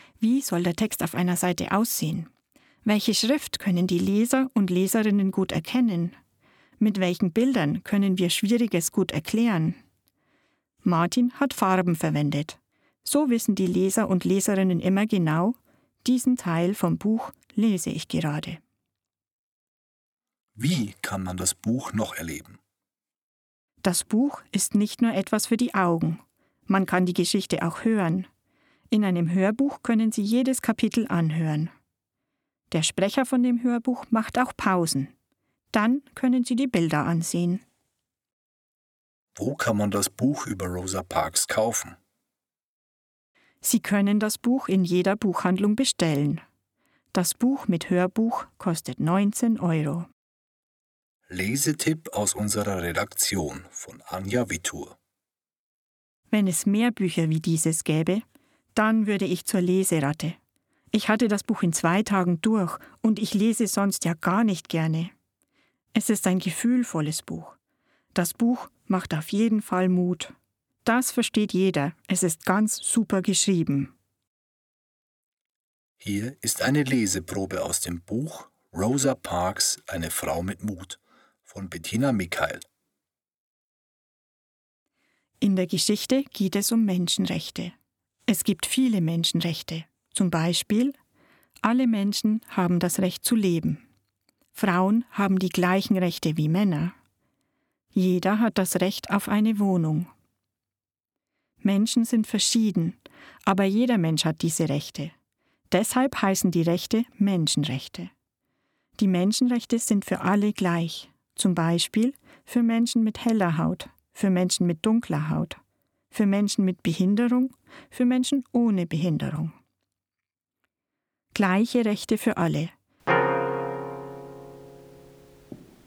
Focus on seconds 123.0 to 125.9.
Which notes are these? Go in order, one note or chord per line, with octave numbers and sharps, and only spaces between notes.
C#3 F3 C4 F4 F#4 A#4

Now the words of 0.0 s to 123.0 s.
wie soll der Text auf einer Seite aussehen? Welche Schrift können die Leser und Leserinnen gut erkennen? Mit welchen Bildern können wir Schwieriges gut erklären? Martin hat Farben verwendet. So wissen die Leser und Leserinnen immer genau, diesen Teil vom Buch lese ich gerade. Wie kann man das Buch noch erleben? Das Buch ist nicht nur etwas für die Augen. Man kann die Geschichte auch hören. In einem Hörbuch können Sie jedes Kapitel anhören. Der Sprecher von dem Hörbuch macht auch Pausen. Dann können Sie die Bilder ansehen. Wo kann man das Buch über Rosa Parks kaufen? Sie können das Buch in jeder Buchhandlung bestellen. Das Buch mit Hörbuch kostet 19 Euro. Lesetipp aus unserer Redaktion von Anja Wittur. Wenn es mehr Bücher wie dieses gäbe, dann würde ich zur Leseratte. Ich hatte das Buch in zwei Tagen durch und ich lese sonst ja gar nicht gerne. Es ist ein gefühlvolles Buch. Das Buch macht auf jeden Fall Mut. Das versteht jeder. Es ist ganz super geschrieben. Hier ist eine Leseprobe aus dem Buch Rosa Parks, eine Frau mit Mut von Bettina Mikhail. In der Geschichte geht es um Menschenrechte. Es gibt viele Menschenrechte. Zum Beispiel, alle Menschen haben das Recht zu leben. Frauen haben die gleichen Rechte wie Männer. Jeder hat das Recht auf eine Wohnung. Menschen sind verschieden, aber jeder Mensch hat diese Rechte. Deshalb heißen die Rechte Menschenrechte. Die Menschenrechte sind für alle gleich, zum Beispiel für Menschen mit heller Haut, für Menschen mit dunkler Haut, für Menschen mit Behinderung, für Menschen ohne Behinderung. Gleiche Rechte für alle.